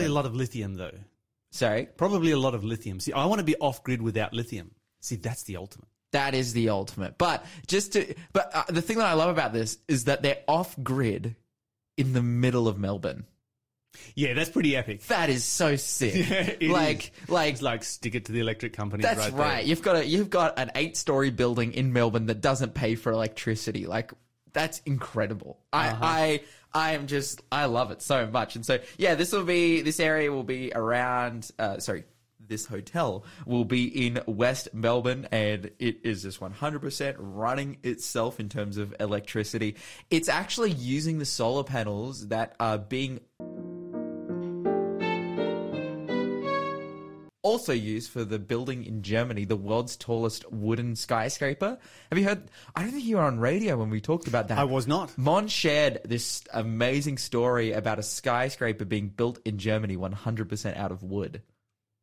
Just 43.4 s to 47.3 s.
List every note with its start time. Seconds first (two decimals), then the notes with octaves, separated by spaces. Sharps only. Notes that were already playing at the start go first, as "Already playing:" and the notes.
Already playing: F3 A#3 D#4
43.57 F3
43.93 A#3 D#4
44.29 F3
44.65 A3 D4 G4
45.00 F3 A4
45.37 A3 D4 G4 A#4
45.72 D#3 C5
46.08 G3 B3 B4
46.44 D#3 C#5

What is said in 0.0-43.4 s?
Probably a lot of lithium though. Sorry, Probably a lot of lithium. See, I want to be off grid without lithium. See, that's the ultimate. that is the ultimate. But just to, but uh, the thing that I love about this is that they're off grid in the middle of Melbourne. Yeah, that's pretty epic. That is so sick. It like, like, It's like stick it to the electric company. that's right. right. You've got a, you've got an eight story building in Melbourne that doesn't pay for electricity. Like, that's incredible. Uh-huh. I, I, I am just, I love it so much. And so, yeah, this will be, this area will be around, uh, sorry, this hotel will be in West Melbourne and it is just 100% running itself in terms of electricity. It's actually using the solar panels that are being